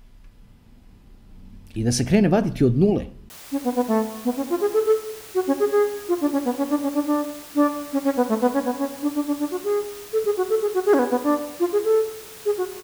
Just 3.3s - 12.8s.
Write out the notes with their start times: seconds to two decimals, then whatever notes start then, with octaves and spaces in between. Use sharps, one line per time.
3.52 C#4
3.64 B3
3.76 B3
3.88 A3
4.25 B3
4.37 C#4
4.50 F4
4.61 G#4
4.74 A4
4.86 A4
5.35 F#4
5.47 C#4
5.60 G#4
5.71 G#4
6.08 F4
6.21 D4
6.33 C#4
6.45 B3
6.58 C#4
6.70 D4
6.83 C#4
6.94 D4
7.06 D4
7.55 D4
7.93 C#4
8.05 C#4
8.17 B3
8.29 A3
8.42 B3
8.54 C#4
8.66 B3
8.78 C#4
9.02 D4
9.15 D4
9.27 D4
9.39 D4
9.51 F#4
9.64 G#4
10.13 A4
10.25 G#4
10.37 F#4
10.50 A4
10.62 G#4
10.74 F#4
10.86 G#4
10.94 C#4
10.99 B3
11.11 B3
11.23 D4
11.60 F4
11.73 G#4
11.84 A4
12.46 G#4
12.58 F#4